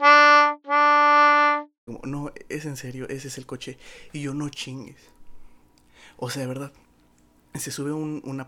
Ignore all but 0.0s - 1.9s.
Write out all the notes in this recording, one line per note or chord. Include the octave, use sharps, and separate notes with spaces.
D4
D4